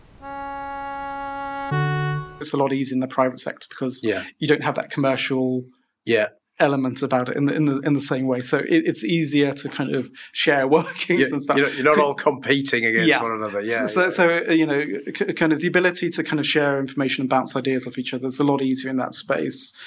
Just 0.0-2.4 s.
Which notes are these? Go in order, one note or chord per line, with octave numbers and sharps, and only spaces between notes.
C#4
D3 F#4